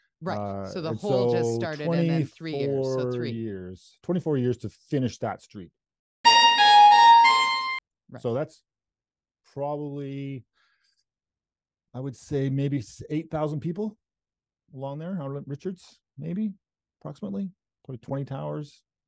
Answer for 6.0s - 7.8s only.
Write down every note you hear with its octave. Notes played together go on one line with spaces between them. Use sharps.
A#5
G#5
A#5
C6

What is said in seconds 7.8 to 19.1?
Right. So that's probably, I would say maybe s- 8,000 people along there Richards, maybe approximately, probably 20 towers,